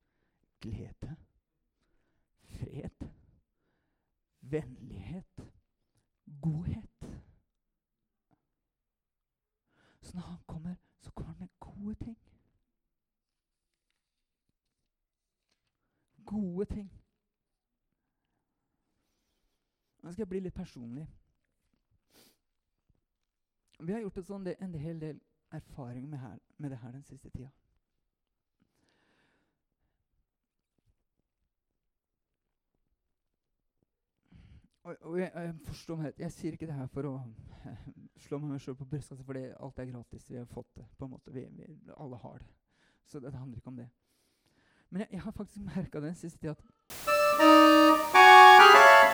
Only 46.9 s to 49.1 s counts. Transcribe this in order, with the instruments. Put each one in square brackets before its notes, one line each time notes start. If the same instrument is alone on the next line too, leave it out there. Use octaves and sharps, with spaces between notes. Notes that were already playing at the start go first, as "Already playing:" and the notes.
[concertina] D5 E6
D#4 D5 A#5
F#4 G#5 A#5 C#6 D6
G4 G#4 G5 B5 F6 F#6
C#5 E5 F5 A5 B5